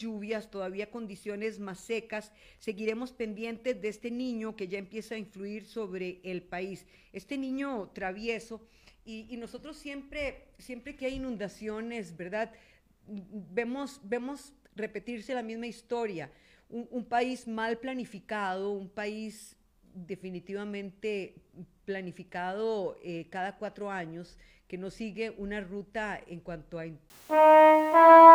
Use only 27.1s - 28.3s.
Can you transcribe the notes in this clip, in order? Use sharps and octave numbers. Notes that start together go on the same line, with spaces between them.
D#4
E4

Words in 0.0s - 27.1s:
lluvias, todavía condiciones más secas. Seguiremos pendientes de este niño que ya empieza a influir sobre el país. Este niño travieso y, nosotros siempre, siempre que hay inundaciones, ¿verdad? Vemos, vemos repetirse la misma historia. un país mal planificado, un país definitivamente planificado eh, cada cuatro años, que no sigue una ruta en cuanto a,